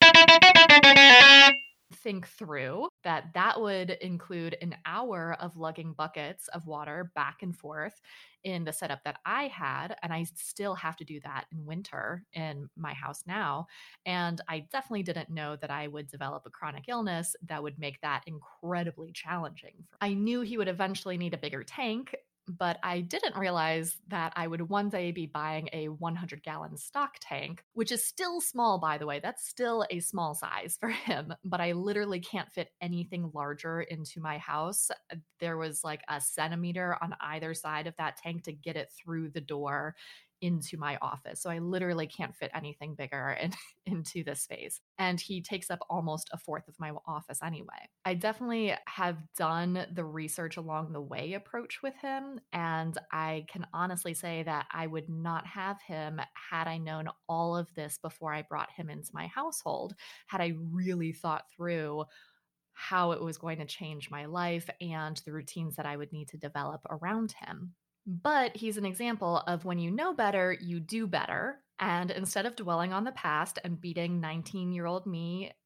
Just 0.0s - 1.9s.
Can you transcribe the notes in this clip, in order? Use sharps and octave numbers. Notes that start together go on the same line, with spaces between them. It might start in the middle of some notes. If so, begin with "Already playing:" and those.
E4
E4
E4
F#4
E4
D4
C#4
C#4
B3
C#4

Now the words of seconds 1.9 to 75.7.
think through that that would include an hour of lugging buckets of water back and forth in the setup that I had. And I still have to do that in winter in my house now. And I definitely didn't know that I would develop a chronic illness that would make that incredibly challenging. I knew he would eventually need a bigger tank but I didn't realize that I would one day be buying a 100 gallon stock tank, which is still small, by the way. That's still a small size for him, but I literally can't fit anything larger into my house. There was like a centimeter on either side of that tank to get it through the door into my office. So I literally can't fit anything bigger in, into this space. And he takes up almost a fourth of my office anyway. I definitely have done the research along the way approach with him. And I can honestly say that I would not have him had I known all of this before I brought him into my household, had I really thought through how it was going to change my life and the routines that I would need to develop around him. But he's an example of when you know better, you do better. And instead of dwelling on the past and beating 19 year old me